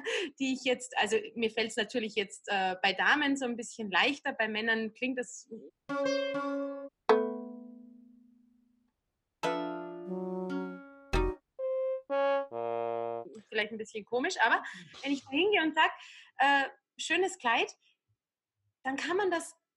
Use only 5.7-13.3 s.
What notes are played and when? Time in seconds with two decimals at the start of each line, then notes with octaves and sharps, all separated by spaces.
5.89 C#4
6.05 C5
6.34 C#4
7.09 A3 B3
9.43 F3 D4 F4 A4 B4 E5
10.06 F#3
10.49 C#4
11.13 F1 G3 D#4 F#4
11.59 C5
12.10 C#4
12.53 A#2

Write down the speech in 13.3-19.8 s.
vielleicht ein bisschen komisch, aber wenn ich da hingehe und sage, äh, schönes Kleid, dann kann man das